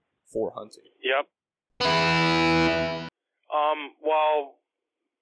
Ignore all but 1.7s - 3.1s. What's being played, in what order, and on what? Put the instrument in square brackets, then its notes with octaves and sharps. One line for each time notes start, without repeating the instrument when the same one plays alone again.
[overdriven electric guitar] B3 E4